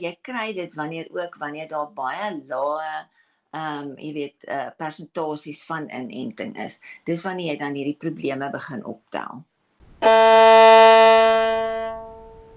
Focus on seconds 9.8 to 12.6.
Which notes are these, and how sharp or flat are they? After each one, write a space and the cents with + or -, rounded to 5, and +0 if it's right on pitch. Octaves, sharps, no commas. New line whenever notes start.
A3 +30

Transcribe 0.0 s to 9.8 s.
Jy kry dit wanneer ook wanneer daar baie lae ehm um, jy weet uh, persentasies van inenting is. Dis wanneer jy dan hierdie probleme begin optel.